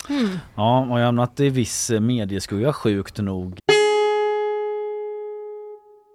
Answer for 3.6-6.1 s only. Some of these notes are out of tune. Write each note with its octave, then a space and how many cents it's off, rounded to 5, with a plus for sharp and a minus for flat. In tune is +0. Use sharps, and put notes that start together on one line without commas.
G#4 +20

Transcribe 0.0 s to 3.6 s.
Mm. Ja, och jag hamnat i viss eh, medieskugga sjukt nog.